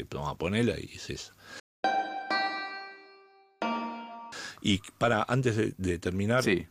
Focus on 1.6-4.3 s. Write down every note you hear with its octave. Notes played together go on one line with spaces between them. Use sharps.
G5
G4
A#3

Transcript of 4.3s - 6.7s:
Y para, antes de, de terminar, Sí.